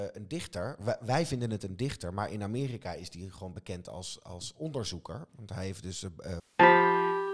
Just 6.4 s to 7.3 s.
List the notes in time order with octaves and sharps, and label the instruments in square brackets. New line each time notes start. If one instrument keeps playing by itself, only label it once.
[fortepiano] F3 [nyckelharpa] G4 [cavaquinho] A5 B5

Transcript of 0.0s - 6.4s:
een dichter. Wij, wij vinden het een dichter, maar in Amerika is hij gewoon bekend als, als onderzoeker. Want hij heeft dus